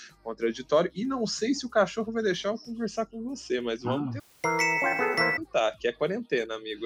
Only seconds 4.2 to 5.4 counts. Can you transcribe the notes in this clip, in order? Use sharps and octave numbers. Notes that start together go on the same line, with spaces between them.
E3 A#4 C7
B6 C#7 E7
C#4 F4 G5
B3 G#4 A4
E3 A#3 C5 B6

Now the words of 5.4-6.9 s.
tentar, que é quarentena, amigo.